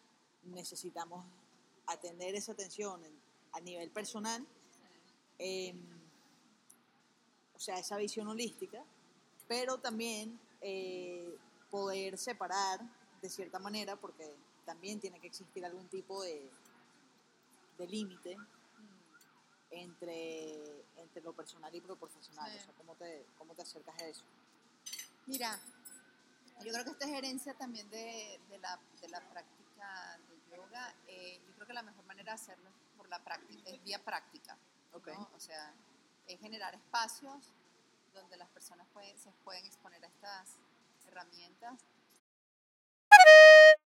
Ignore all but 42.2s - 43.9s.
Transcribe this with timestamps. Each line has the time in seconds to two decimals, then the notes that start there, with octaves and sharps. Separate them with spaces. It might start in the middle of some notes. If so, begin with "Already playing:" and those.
43.12 G#5
43.18 F#5
43.25 D#5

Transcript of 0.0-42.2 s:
necesitamos atender esa atención a nivel personal, em, o sea, esa visión holística, pero también eh, poder separar de cierta manera, porque también tiene que existir algún tipo de, de límite entre, entre lo personal y lo profesional. O sea, ¿cómo te, ¿cómo te acercas a eso? Mira, yo creo que esta es herencia también de, la, práctica de yoga. Eh, yo creo que la mejor manera de hacerlo es por la práctica, es vía práctica. O sea, es generar espacios donde las personas se pueden exponer a estas herramientas